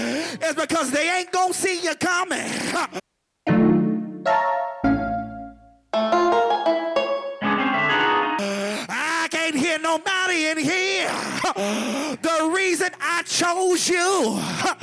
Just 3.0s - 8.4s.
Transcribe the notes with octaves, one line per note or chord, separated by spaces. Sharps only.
D#3 F#3 A3 D4 D#4 F4
C#5 E5 F5 A5 A#5
A1 A2 C#4 F5
A3
F4
A#4
G#5
E4
C#5
G#3 B3 C#4 D4 G#4
C4 C#4 C5
D3 E5
B3 D4 D#4 F4 F#4 G#4
D#4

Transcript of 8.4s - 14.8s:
I hear nobody in here. The reason I chose you